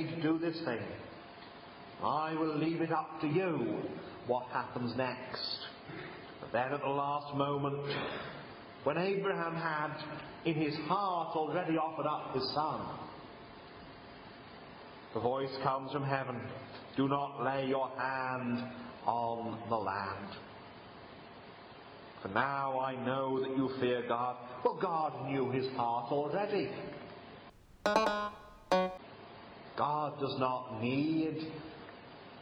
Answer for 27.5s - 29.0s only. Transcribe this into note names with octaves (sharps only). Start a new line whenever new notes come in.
G#3
A3
G#3
F#3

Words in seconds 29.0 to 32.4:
God does not need